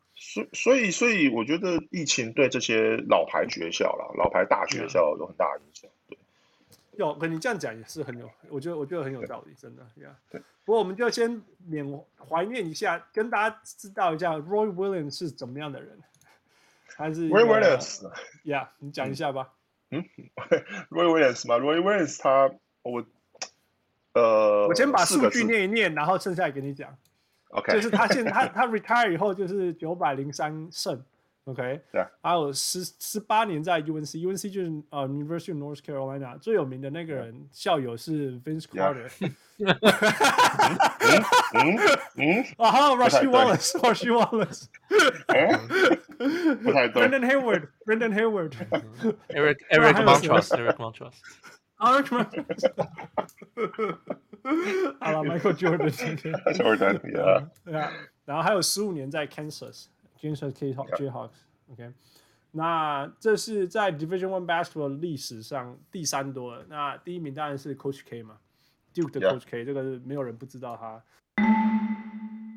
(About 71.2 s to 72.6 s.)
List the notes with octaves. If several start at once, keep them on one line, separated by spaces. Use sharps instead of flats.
G#3
A3